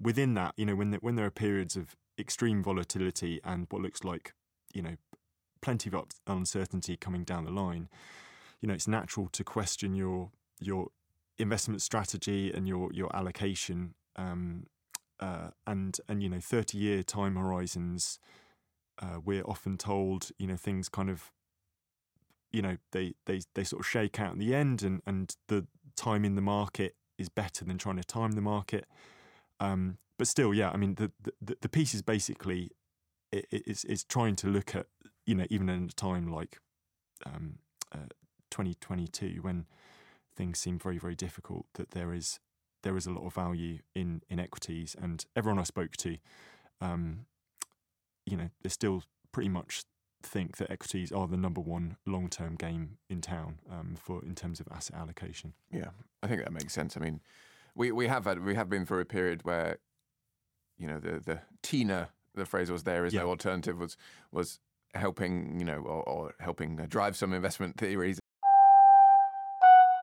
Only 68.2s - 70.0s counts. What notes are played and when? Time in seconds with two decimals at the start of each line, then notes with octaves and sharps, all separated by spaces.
68.44 G5
69.63 F#5